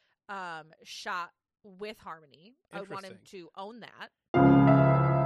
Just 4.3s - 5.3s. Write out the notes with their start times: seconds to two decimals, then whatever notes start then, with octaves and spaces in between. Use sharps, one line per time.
4.34 C#2 C#3 F3 F5
4.67 E5